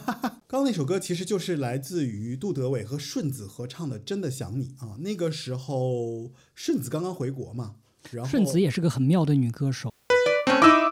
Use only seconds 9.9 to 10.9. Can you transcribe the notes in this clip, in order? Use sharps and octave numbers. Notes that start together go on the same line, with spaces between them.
B4
D5
A3 C4 C#4
D#4 E4 D6 E6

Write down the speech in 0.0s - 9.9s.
刚刚那首歌其实就是来自于杜德伟和顺子合唱的《真的想你》啊。那个时候顺子刚刚回国嘛，然后顺子也是个很妙的女歌手。